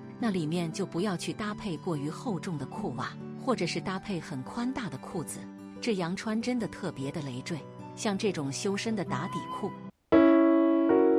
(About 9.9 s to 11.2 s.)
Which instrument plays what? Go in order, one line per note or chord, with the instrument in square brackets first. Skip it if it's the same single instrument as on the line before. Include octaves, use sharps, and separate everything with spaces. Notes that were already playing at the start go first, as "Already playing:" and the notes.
[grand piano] C#4 E4
F#4 A#4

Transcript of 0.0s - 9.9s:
那里面就不要去搭配过于厚重的裤袜，或者是搭配很宽大的裤子，这样穿真的特别的累赘。像这种修身的打底裤